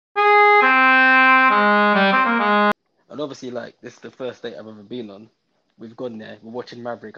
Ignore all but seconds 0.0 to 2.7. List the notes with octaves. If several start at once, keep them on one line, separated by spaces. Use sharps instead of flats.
G#4
C4
G#3
G3
C4
A#3
G#3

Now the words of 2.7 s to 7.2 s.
And obviously, like this is the first date I've ever been on. We've gone there. We're watching Maverick.